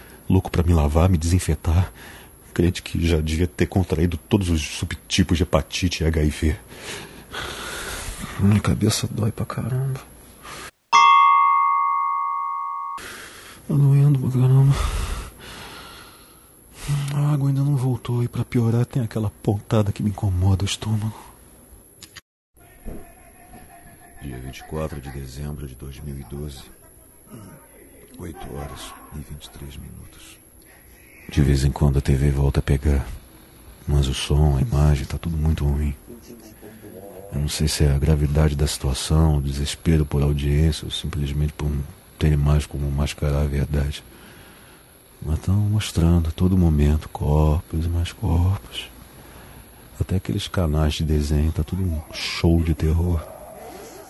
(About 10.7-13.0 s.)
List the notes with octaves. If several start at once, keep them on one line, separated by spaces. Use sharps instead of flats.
A#5 C#6 D6 C7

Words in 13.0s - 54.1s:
Tá doendo pra caramba. A água ainda não voltou e para piorar tem aquela pontada que me incomoda o estômago. Dia 24 de dezembro de 2012. 8 horas e 23 minutos. De vez em quando a TV volta a pegar. Mas o som, a imagem, tá tudo muito ruim. Eu não sei se é a gravidade da situação, o desespero por audiência, ou simplesmente por não ter mais como mascarar a verdade. Mas estão mostrando a todo momento corpos e mais corpos. Até aqueles canais de desenho, tá tudo um show de terror.